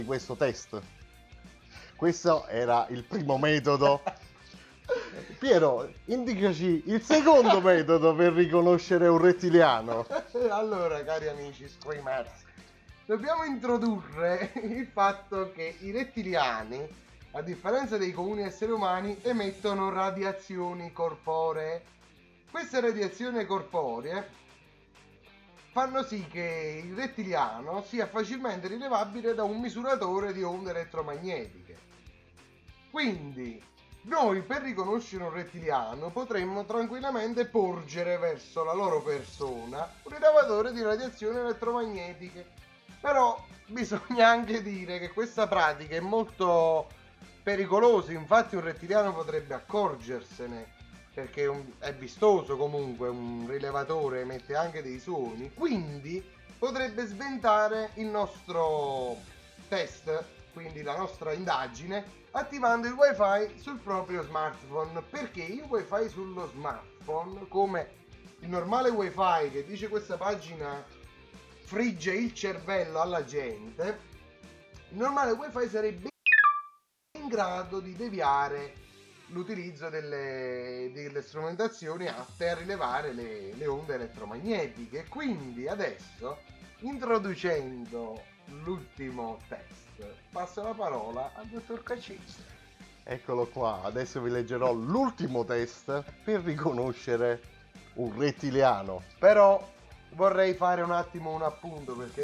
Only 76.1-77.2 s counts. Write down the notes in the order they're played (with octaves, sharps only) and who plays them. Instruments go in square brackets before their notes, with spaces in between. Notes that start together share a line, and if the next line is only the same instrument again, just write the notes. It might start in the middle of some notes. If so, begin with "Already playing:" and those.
[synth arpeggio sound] D#7
A6
G#6
D6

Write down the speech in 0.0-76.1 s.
questo test. Questo era il primo metodo. Piero, indicaci il secondo metodo per riconoscere un rettiliano. allora, cari amici screamers, dobbiamo introdurre il fatto che i rettiliani, a differenza dei comuni esseri umani, emettono radiazioni corporee. Queste radiazioni corporee fanno sì che il rettiliano sia facilmente rilevabile da un misuratore di onde elettromagnetiche. Quindi, noi per riconoscere un rettiliano potremmo tranquillamente porgere verso la loro persona un rilevatore di radiazioni elettromagnetiche. Però bisogna anche dire che questa pratica è molto pericolosa, infatti un rettiliano potrebbe accorgersene perché è, vistoso comunque, un rilevatore emette anche dei suoni, quindi potrebbe sventare il nostro test, quindi la nostra indagine, attivando il wifi sul proprio smartphone, perché il wifi sullo smartphone, come il normale wifi che dice questa pagina frigge il cervello alla gente, il normale wifi sarebbe